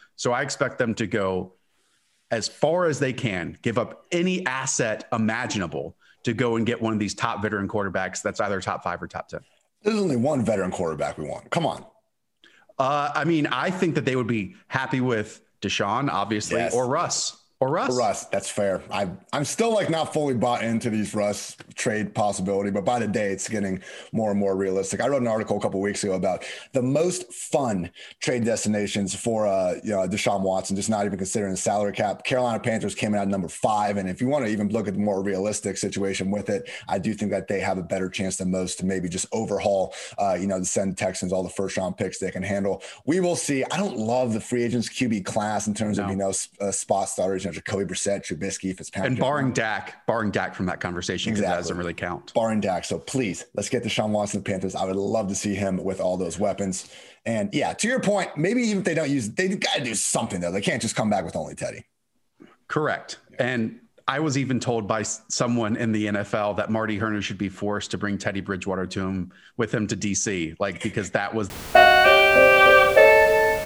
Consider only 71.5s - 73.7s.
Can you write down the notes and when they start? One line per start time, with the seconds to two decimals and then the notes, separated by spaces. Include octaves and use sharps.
71.75 F#4 D#5 F5
72.05 G4 C#5 D#5
72.36 C5 D5
72.66 C5 D5
72.96 A4 C#5 D#5
73.27 A4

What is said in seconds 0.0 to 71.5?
So I expect them to go as far as they can, give up any asset imaginable to go and get one of these top veteran quarterbacks that's either top five or top 10. There's only one veteran quarterback we want. Come on. Uh, I mean, I think that they would be happy with Deshaun, obviously, yes. or Russ. Or Russ. For Russ, that's fair. I I'm still like not fully bought into these Russ trade possibility, but by the day it's getting more and more realistic. I wrote an article a couple weeks ago about the most fun trade destinations for uh you know Deshaun Watson, just not even considering the salary cap. Carolina Panthers came in at number five, and if you want to even look at the more realistic situation with it, I do think that they have a better chance than most to maybe just overhaul uh you know the send Texans all the first round picks they can handle. We will see. I don't love the free agents QB class in terms no. of you know uh, spot starters you know, Jacoby Brissett, Trubisky, Fitzpatrick. And barring Dak, barring Dak from that conversation, exactly. that doesn't really count. Barring Dak. So please, let's get Deshaun Watson the Panthers. I would love to see him with all those weapons. And yeah, to your point, maybe even if they don't use, they've got to do something though. They can't just come back with only Teddy. Correct. And I was even told by someone in the NFL that Marty Hurney should be forced to bring Teddy Bridgewater to him with him to DC, like because that was